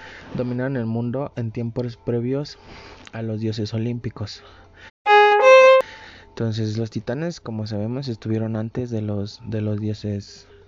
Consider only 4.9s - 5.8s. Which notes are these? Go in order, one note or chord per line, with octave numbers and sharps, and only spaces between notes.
G#4
C5